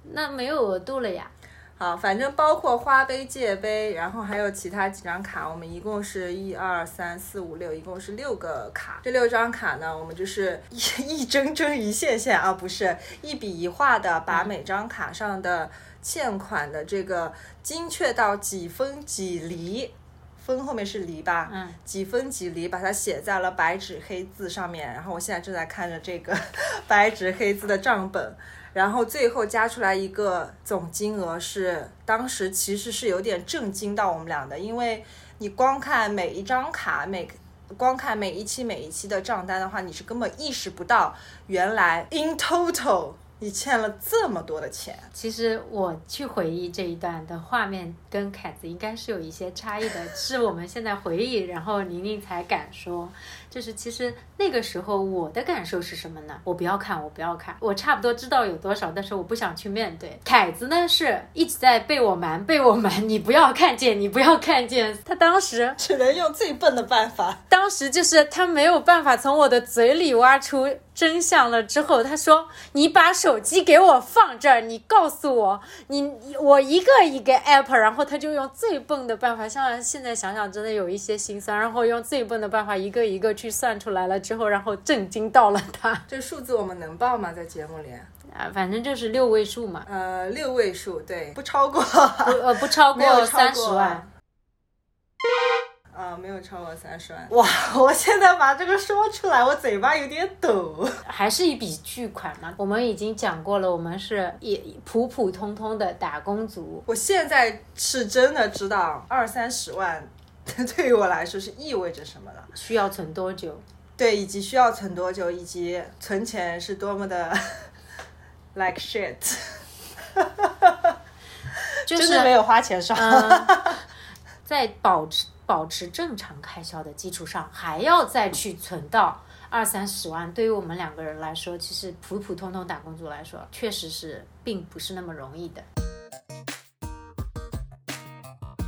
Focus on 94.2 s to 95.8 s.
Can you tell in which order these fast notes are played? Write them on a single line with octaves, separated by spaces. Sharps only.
C6 A#4 B4 D#6 G5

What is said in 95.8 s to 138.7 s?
啊，没有超过三十万。哇，我现在把这个说出来，我嘴巴有点抖。还是一笔巨款嘛。我们已经讲过了，我们是也普普通通的打工族，我现在是真的知道二三十万对于我来说是意味着什么了。需要存多久？对，以及需要存多久，以及存钱是多么的 like shit，就是没有花钱爽。嗯，在保持保持正常开销的基础上，还要再去存到二三十万，对于我们两个人来说，其实普普通通打工族来说，确实是并不是那么容易的。